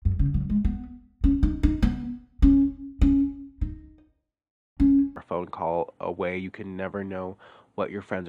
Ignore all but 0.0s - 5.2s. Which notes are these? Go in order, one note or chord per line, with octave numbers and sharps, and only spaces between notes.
F#2
C#3
F#3
G#3
B3
C#4
D#4
D#4
B3
C#4
C#4
D#4
C#4